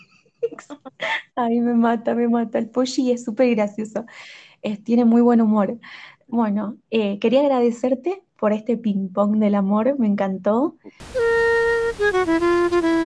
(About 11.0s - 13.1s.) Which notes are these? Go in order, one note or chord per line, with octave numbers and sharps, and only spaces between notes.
C5
A#4
G#4
F#4
E4
F4
F4
E4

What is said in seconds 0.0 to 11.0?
Ay, me mata, me mata. El Polly es súper gracioso. Es- tiene muy buen humor. Bueno, eh, quería agradecerte por este ping pong del amor, me encantó.